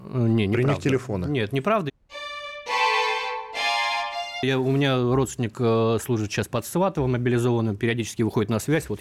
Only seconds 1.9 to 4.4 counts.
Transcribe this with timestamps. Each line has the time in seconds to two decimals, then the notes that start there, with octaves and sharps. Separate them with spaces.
2.11 D5
2.67 A4 B4 G5 A5 C6 C#6
3.56 D5 F5 G#5 A#5 C6 A6
4.11 F5